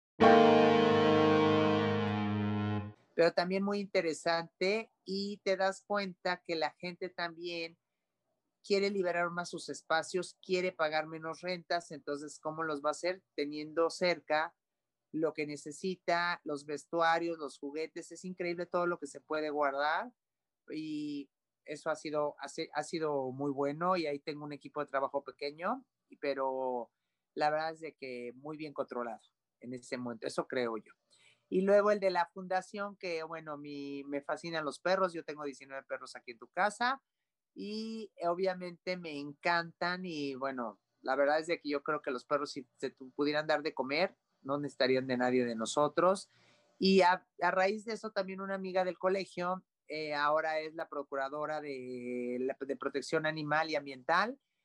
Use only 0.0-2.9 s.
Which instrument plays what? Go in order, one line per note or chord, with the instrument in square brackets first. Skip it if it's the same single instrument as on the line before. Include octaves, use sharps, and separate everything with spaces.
[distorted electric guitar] G#2 [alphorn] D#3 [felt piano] A#3 D#5 G5 [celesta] A4 F5 C#6